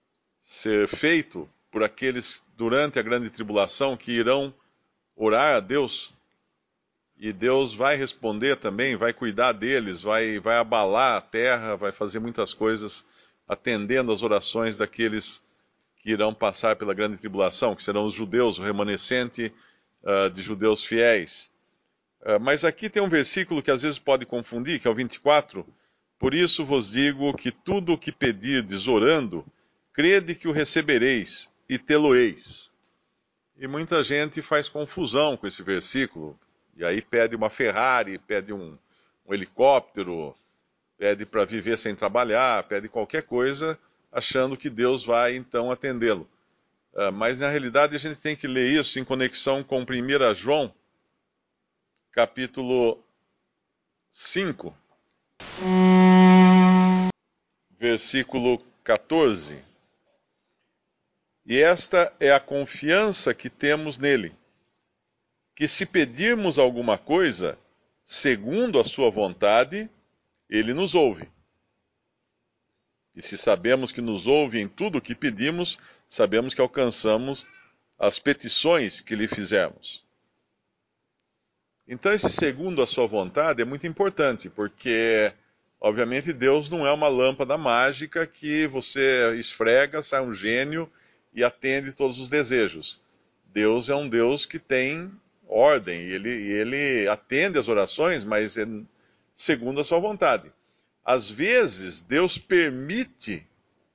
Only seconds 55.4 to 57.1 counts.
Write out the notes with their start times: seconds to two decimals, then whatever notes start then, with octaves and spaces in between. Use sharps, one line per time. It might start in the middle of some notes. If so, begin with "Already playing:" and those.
55.62 F#3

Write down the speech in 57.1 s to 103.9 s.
versículo 14. E esta é a confiança que temos nele, que se pedirmos alguma coisa, segundo a sua vontade, ele nos ouve. E se sabemos que nos ouve em tudo o que pedimos, sabemos que alcançamos as petições que lhe fizermos. Então, esse segundo a sua vontade é muito importante, porque, obviamente, Deus não é uma lâmpada mágica que você esfrega, sai um gênio e atende todos os desejos. Deus é um Deus que tem ordem, ele, ele atende as orações, mas é segundo a sua vontade. Às vezes, Deus permite